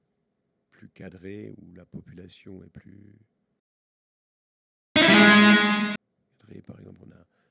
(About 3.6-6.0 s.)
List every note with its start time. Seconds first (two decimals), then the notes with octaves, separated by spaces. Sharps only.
4.96 D#4
5.02 E4
5.08 G3
5.14 G#3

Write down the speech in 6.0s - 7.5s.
cadrée. Par exemple, on a